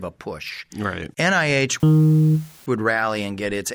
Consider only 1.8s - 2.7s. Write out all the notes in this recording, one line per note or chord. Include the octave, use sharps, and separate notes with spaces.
D#3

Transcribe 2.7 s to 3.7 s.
would rally and get its